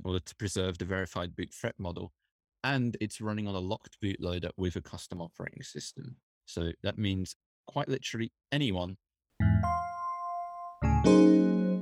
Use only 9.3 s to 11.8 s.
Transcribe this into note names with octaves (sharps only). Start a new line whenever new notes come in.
E2 G#2
F5 C6
D2 A2 C#3 G#5
F#3 A#3 C#4 D#4 G#4 C5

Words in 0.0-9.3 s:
order to preserve the verified boot threat model, and it's running on a locked bootloader with a custom operating system. So that means quite literally anyone